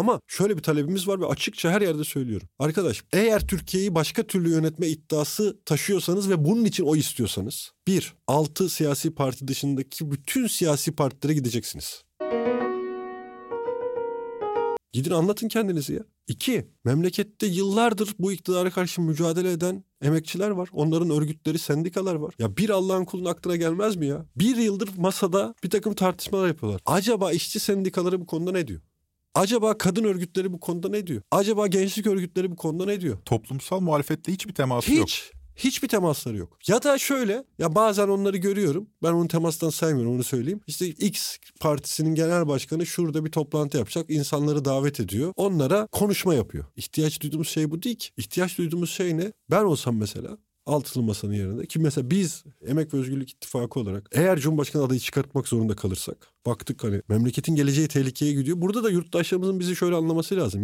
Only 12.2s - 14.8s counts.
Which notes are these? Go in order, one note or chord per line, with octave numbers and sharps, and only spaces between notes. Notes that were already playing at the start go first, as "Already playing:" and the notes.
Already playing: D#4 F#4
A#3
B3
F#4
A#4
B4
B4
A#4
G#4
A#4